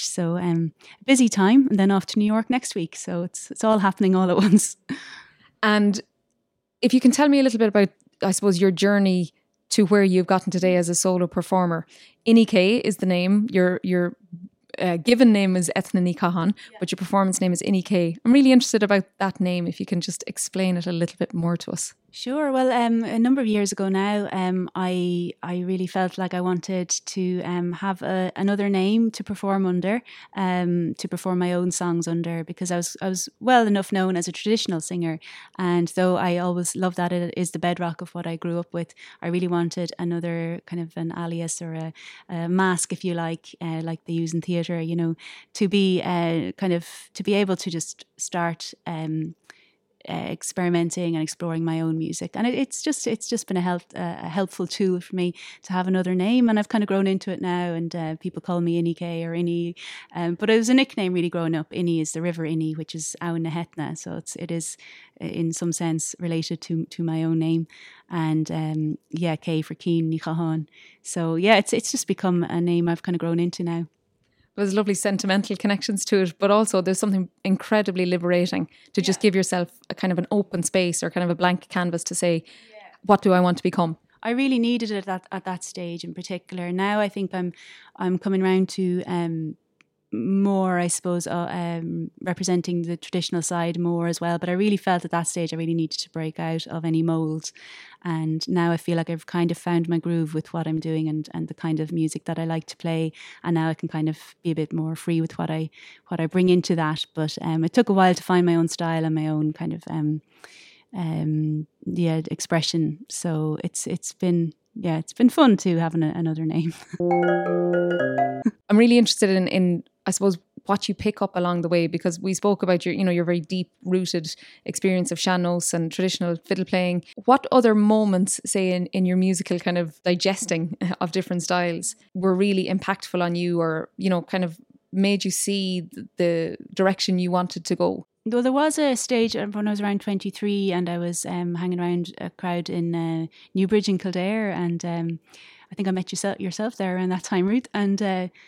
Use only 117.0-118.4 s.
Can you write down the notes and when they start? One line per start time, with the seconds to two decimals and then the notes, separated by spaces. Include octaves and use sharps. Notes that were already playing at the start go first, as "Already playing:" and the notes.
Already playing: F3
117.11 G5
117.23 C5
117.28 D5
117.46 F3 A4
117.73 C5
117.91 C5
117.99 C3 D5
118.18 F5